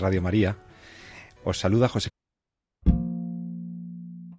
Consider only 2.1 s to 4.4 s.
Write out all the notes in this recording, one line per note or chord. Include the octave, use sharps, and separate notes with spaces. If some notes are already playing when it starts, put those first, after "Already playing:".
F3 A#3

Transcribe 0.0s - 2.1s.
Radio María. Os saluda José